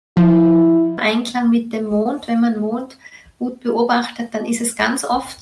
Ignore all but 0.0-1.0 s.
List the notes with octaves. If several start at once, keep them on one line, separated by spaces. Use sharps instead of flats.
F3 E4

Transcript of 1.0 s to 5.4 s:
Einklang mit dem Mond. Wenn man Mond gut beobachtet, dann ist es ganz oft